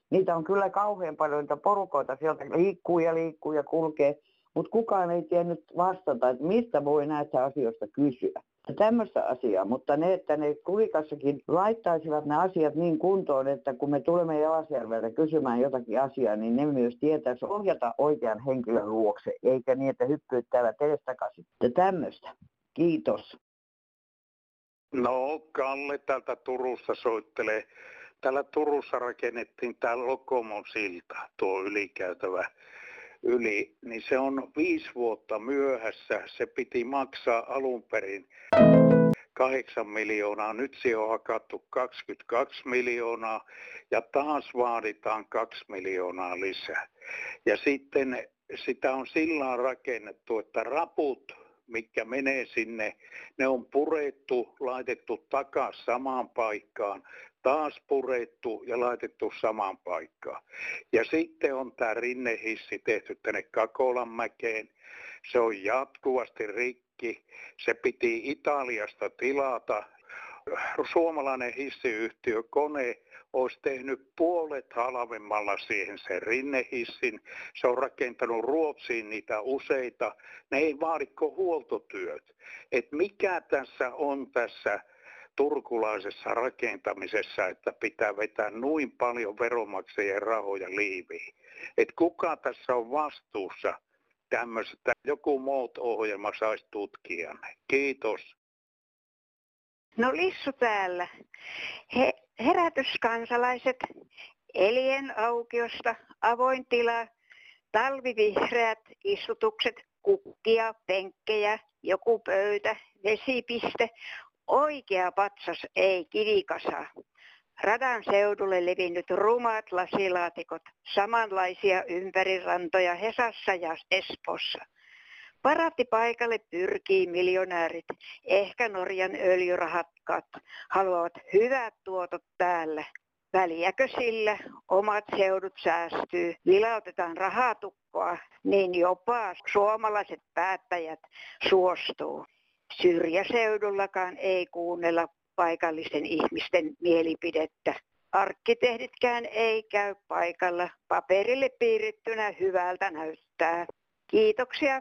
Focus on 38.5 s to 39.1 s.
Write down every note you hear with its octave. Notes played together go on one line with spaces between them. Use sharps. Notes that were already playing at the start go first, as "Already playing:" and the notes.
E5
C3 E3 A3 D#5
C5
B4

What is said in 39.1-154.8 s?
8 miljoonaa, nyt se on hakattu 22 miljoonaa ja taas vaaditaan 2 miljoonaa lisää. Ja sitten sitä on sillä rakennettu, että raput, mikä menee sinne, ne on purettu, laitettu takaisin samaan paikkaan, taas purettu ja laitettu samaan paikkaan. Ja sitten on tämä rinnehissi tehty tänne Kakolanmäkeen. Se on jatkuvasti rikki. Se piti Italiasta tilata. Suomalainen hissiyhtiö Kone olisi tehnyt puolet halvemmalla siihen sen rinnehissin. Se on rakentanut Ruotsiin niitä useita. Ne ei vaadiko huoltotyöt. Et mikä tässä on tässä turkulaisessa rakentamisessa, että pitää vetää noin paljon veromaksajien rahoja liiviin. Et kuka tässä on vastuussa tämmöistä, joku muut ohjelma saisi tutkia. Kiitos. No Lissu täällä. He, herätyskansalaiset, elien aukiosta, avoin tila, Talvivihreät istutukset, kukkia, penkkejä, joku pöytä, vesipiste, oikea patsas, ei kivikasa. Radan seudulle levinnyt rumat lasilaatikot, samanlaisia ympäri rantoja Hesassa ja Espossa. paikalle pyrkii miljonäärit, ehkä Norjan öljyrahakkaat haluavat hyvät tuotot täällä. Väliäkö sillä omat seudut säästyy, vilautetaan rahatukkoa, niin jopa suomalaiset päättäjät suostuu. Syrjäseudullakaan ei kuunnella paikallisten ihmisten mielipidettä. Arkkitehditkään ei käy paikalla. Paperille piirittynä hyvältä näyttää. Kiitoksia